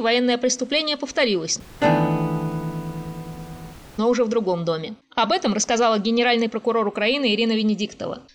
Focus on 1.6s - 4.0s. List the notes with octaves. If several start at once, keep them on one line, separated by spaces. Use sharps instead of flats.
D#3 E3 A3 B3 D4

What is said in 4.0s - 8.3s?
но уже в другом доме. Об этом рассказала генеральный прокурор Украины Ирина Венедиктова.